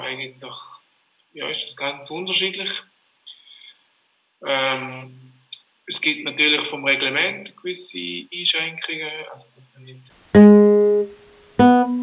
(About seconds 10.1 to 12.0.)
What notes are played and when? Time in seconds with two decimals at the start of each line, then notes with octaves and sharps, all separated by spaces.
10.35 G#3
11.59 B3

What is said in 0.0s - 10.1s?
eigentlich, ja, ist das ganz unterschiedlich. Ähm, es gibt natürlich vom Reglement gewisse Einschränkungen, also dass man nicht